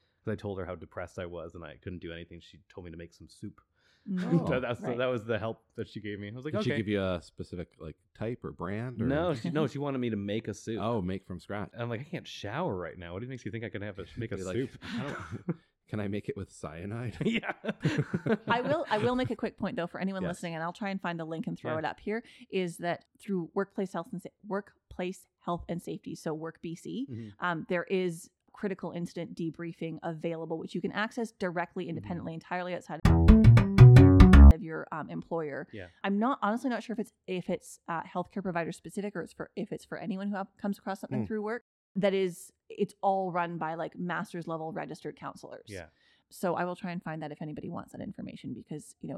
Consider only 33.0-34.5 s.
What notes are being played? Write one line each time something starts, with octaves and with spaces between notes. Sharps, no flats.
E2
A3
A#2
G3
B2
F#2
F#3
C#2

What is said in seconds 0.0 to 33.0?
because I told her how depressed I was and I couldn't do anything. She told me to make some soup. Mm. So that's right. that was the help that she gave me. I was like, Did okay. she give you a specific like type or brand? Or? no, she no, she wanted me to make a soup. Oh, make from scratch. And I'm like, I can't shower right now. What makes you think you think I can have a make a Be like, soup? I don't- Can I make it with cyanide? yeah. I will I will make a quick point though for anyone Yes. listening, and I'll try and find the link and throw Yeah. it up here. Is that through workplace health and sa- workplace health and safety, so Work BC, Mhm. um, there is critical incident debriefing available, which you can access directly, independently, entirely outside